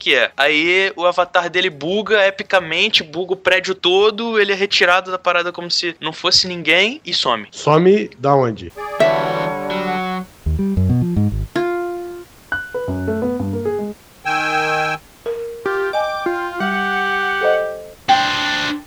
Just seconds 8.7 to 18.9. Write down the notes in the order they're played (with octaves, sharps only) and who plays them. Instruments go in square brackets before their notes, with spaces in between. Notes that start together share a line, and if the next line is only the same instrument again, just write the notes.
[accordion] G#4 D5
[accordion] D3 G3 [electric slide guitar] E3 F#4 B4 [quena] C#5 [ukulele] E5
[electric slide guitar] F#3
[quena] F#5
[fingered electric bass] D#2
G3
F#2
B2
F3
G#2
G#1
[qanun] F4
[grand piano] F#6
B4
F#2
A3
B3
G2
A#3
G#4
G#3
[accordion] D#3 G5 G#5 E6
[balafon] A#4
[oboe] F4 [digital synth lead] G4
[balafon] D#5 G#5 [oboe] G5 [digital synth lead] D6
[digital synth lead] F4
[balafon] G3 [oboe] G4 [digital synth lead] F#5
[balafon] A4 C5 D#5
[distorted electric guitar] D4 C5 [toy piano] G5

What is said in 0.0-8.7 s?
que é. Aí o avatar dele buga epicamente, buga o prédio todo, ele é retirado da parada como se não fosse ninguém e some. Some da onde?